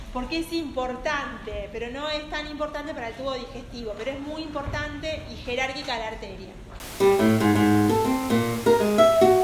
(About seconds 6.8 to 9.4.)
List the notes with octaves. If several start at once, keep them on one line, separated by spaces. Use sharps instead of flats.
G3
A2
G#2
G#2
A4
C4
A#2
A#4
G#3
E5
F#4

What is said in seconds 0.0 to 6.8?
porque es importante, pero no es tan importante para el tubo digestivo, pero es muy importante y jerárquica la arteria.